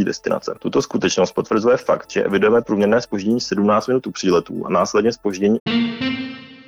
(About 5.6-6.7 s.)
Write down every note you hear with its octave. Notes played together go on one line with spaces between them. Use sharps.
A3
A#3
C4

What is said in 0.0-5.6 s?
destinace. Tuto skutečnost potvrzuje fakt, že evidujeme průměrné spoždění 17 minut u příletů a následně spoždění